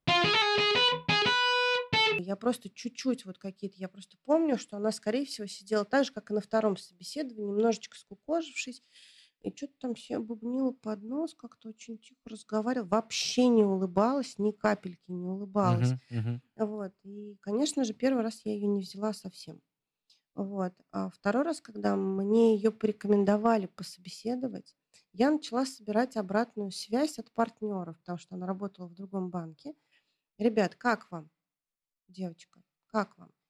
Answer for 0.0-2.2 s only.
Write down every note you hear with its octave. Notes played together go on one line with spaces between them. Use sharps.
F4
G#4
A4
G#4
G#4
B4
G#4
B4
A4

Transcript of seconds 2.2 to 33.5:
Я просто чуть-чуть вот какие-то, я просто помню, что она, скорее всего, сидела так же, как и на втором собеседовании, немножечко скукожившись, и что-то там себе бубнила под нос, как-то очень тихо разговаривала, вообще не улыбалась, ни капельки не улыбалась. Мгм. Мгм. Вот. И, конечно же, первый раз я ее не взяла совсем. Вот. А второй раз, когда мне ее порекомендовали пособеседовать, я начала собирать обратную связь от партнеров, потому что она работала в другом банке. Ребят, как вам, девочка? Как вам?